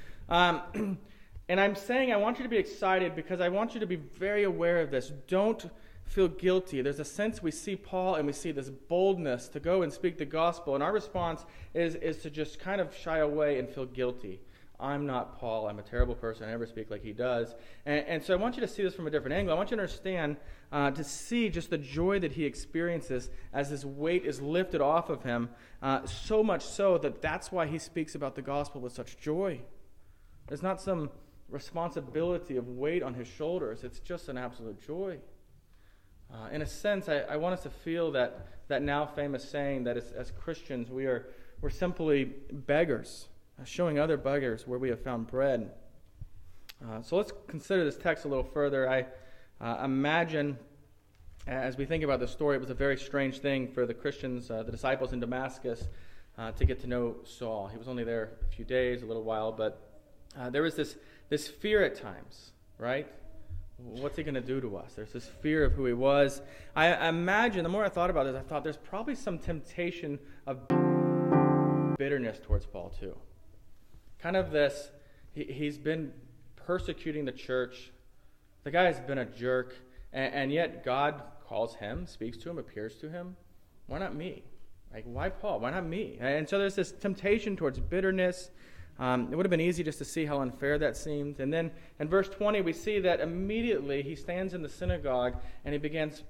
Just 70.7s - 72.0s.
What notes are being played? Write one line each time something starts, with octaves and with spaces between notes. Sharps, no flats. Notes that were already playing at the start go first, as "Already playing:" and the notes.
Already playing: D3 F3 C4 G4
D3 F3 C4 G4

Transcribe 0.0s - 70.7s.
Um, and I'm saying I want you to be excited because I want you to be very aware of this. Don't feel guilty. There's a sense we see Paul and we see this boldness to go and speak the gospel, and our response is, is to just kind of shy away and feel guilty. I'm not Paul. I'm a terrible person. I never speak like he does. And, and so I want you to see this from a different angle. I want you to understand, uh, to see just the joy that he experiences as this weight is lifted off of him, uh, so much so that that's why he speaks about the gospel with such joy. There's not some responsibility of weight on his shoulders, it's just an absolute joy. Uh, in a sense, I, I, want us to feel that, that now famous saying that as, as Christians we are we're simply beggars showing other beggars where we have found bread. Uh, so let's consider this text a little further. I uh, imagine, as we think about the story, it was a very strange thing for the Christians, uh, the disciples in Damascus, uh, to get to know Saul. He was only there a few days, a little while, but uh, there was this, this fear at times, right? What's he going to do to us? There's this fear of who he was. I imagine, the more I thought about this, I thought there's probably some temptation of